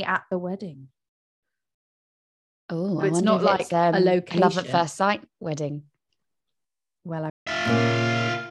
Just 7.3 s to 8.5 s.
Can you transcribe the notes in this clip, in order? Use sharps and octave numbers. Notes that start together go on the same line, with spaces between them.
F4 E5
A#2 C#3 A#3